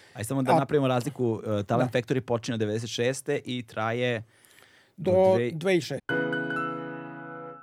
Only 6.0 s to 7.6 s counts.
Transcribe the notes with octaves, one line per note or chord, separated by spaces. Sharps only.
C#3 E3 B3 F#6
F#6
F#6
E6